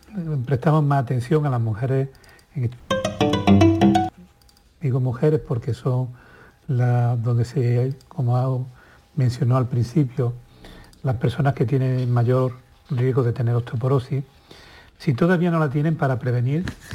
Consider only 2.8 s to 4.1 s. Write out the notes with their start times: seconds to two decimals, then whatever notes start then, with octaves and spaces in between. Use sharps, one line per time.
2.91 C5
3.05 D#5
3.21 D3
3.33 B4
3.48 G2
3.61 E4
3.82 C2
3.95 F#5